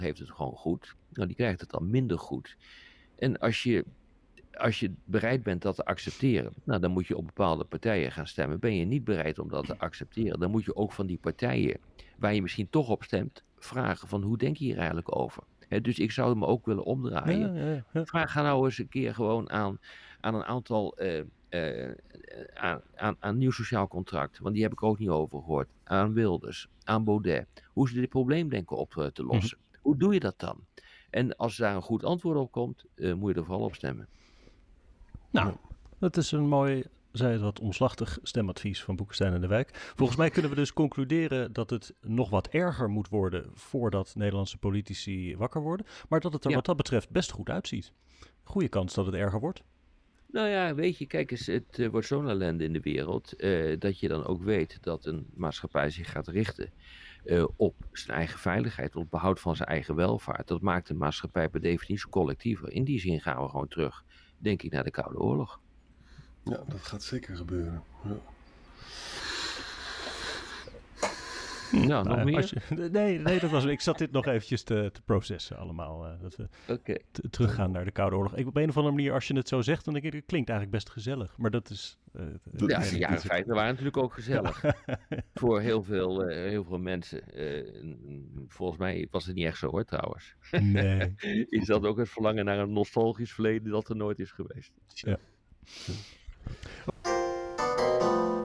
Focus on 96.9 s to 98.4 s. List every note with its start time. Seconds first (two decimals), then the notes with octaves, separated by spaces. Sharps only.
97.05 F4 G4 A#4 C5
97.58 D3 B3 D4 A4
97.78 B2 A#3 C4 B5 C6
98.00 F3 G3 A3 B3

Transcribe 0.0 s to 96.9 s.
heeft het gewoon goed. Nou, die krijgt het dan minder goed. En als je als je bereid bent dat te accepteren, nou, dan moet je op bepaalde partijen gaan stemmen. Ben je niet bereid om dat te accepteren, dan moet je ook van die partijen, waar je misschien toch op stemt, vragen van hoe denk je hier eigenlijk over? dus ik zou me ook willen omdraaien. Ja, ja, Vraag ga nou eens een keer gewoon aan, aan een aantal, uh, uh, aan, aan, aan nieuw sociaal contract, want die heb ik ook niet over gehoord. Aan Wilders, aan Baudet. Hoe ze dit probleem denken op te lossen. Mm -hmm. Hoe doe je dat dan? En als daar een goed antwoord op komt, moet je er vooral op stemmen. Nou, dat is een mooi, zei wat omslachtig stemadvies van Boekenstein en de Wijk. Volgens mij kunnen we dus concluderen dat het nog wat erger moet worden voordat Nederlandse politici wakker worden. Maar dat het er ja. wat dat betreft best goed uitziet. Goede kans dat het erger wordt. Nou ja, weet je, kijk eens, het uh, wordt zo'n ellende in de wereld uh, dat je dan ook weet dat een maatschappij zich gaat richten uh, op zijn eigen veiligheid, op behoud van zijn eigen welvaart. Dat maakt de maatschappij per definitie collectiever. In die zin gaan we gewoon terug denk ik, naar de Koude Oorlog. Ja, dat gaat zeker gebeuren. Ja. Nou, nog meer? Je, nee, nee, dat was, ik zat dit nog eventjes te, te processen allemaal. Uh, dat we okay. teruggaan naar de Koude Oorlog. Ik, op een of andere manier, als je het zo zegt, dan denk ik, het klinkt eigenlijk best gezellig. Maar dat is... Uh, ja, de jaren 50 waren natuurlijk ook gezellig. voor heel veel, uh, heel veel mensen. volgens mij was het niet echt zo hoor, trouwens. Nee. is dat ook het verlangen naar een nostalgisch verleden dat er nooit is geweest. Ja. Oké,